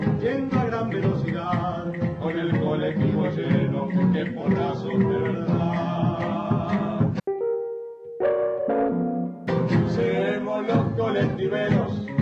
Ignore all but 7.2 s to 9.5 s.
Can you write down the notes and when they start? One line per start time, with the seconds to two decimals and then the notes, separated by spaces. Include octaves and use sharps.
7.27 G4
7.41 A#4
8.20 F#4 A#4 C#5 D5
8.68 A3 C#4 A4 B4 F5
8.89 F3 B3